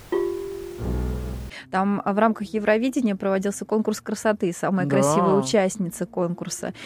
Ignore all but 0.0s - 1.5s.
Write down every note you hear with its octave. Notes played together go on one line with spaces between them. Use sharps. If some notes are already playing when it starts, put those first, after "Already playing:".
F4 G4
B1 G#2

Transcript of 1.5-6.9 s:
Там в рамках Евровидения проводился конкурс красоты, самая Да. красивая участница конкурса.